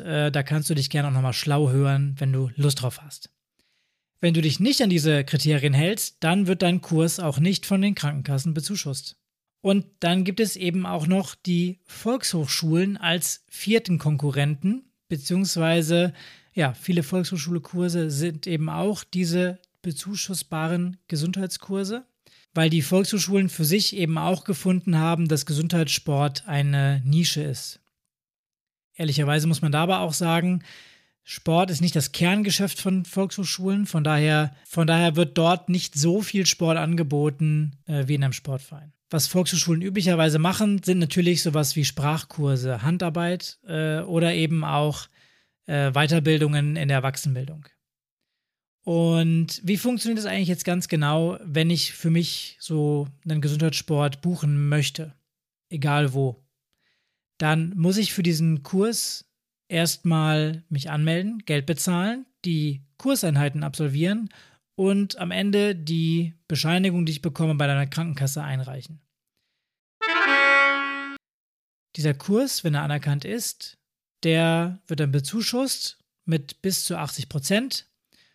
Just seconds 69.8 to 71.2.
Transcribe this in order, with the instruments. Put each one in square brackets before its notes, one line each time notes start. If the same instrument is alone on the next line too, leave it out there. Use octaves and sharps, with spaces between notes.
[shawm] A4
E4
F4
G4
C#4